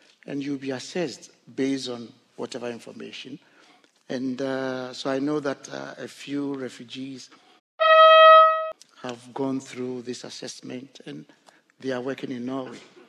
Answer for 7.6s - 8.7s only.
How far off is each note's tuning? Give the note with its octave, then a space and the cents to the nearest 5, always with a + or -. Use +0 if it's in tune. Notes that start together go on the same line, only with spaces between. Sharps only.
D#5 +45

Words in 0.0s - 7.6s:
and you'll be assessed based on whatever information. And uh, so I know that uh, a few refugees